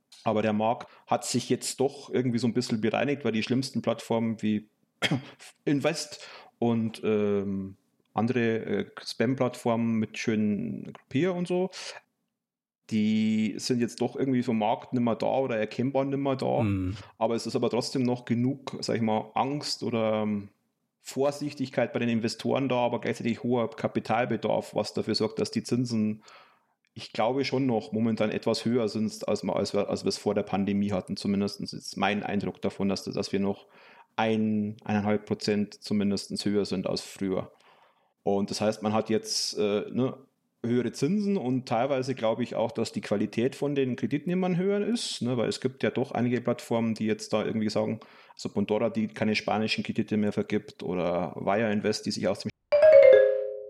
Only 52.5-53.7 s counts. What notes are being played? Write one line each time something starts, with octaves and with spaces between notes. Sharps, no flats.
D5
D#5
C#5
C5
G#4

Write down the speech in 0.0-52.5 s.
Aber der Markt hat sich jetzt doch irgendwie so ein bisschen bereinigt, weil die schlimmsten Plattformen wie Invest und ähm, andere äh, Spam-Plattformen mit schönen Gruppier und so, die sind jetzt doch irgendwie vom Markt nicht mehr da oder erkennbar nicht mehr da. Mm. Aber es ist aber trotzdem noch genug, sag ich mal, Angst oder ähm, Vorsichtigkeit bei den Investoren da, aber gleichzeitig hoher Kapitalbedarf, was dafür sorgt, dass die Zinsen, ich glaube, schon noch momentan etwas höher sind, als, als, wir, als wir es vor der Pandemie hatten. Zumindest ist mein Eindruck davon, dass, dass wir noch ein, eineinhalb Prozent zumindest höher sind als früher. Und das heißt, man hat jetzt äh, ne, höhere Zinsen und teilweise glaube ich auch, dass die Qualität von den Kreditnehmern höher ist, ne, weil es gibt ja doch einige Plattformen, die jetzt da irgendwie sagen, also Bondora, die keine spanischen Kredite mehr vergibt oder Wire Invest, die sich aus dem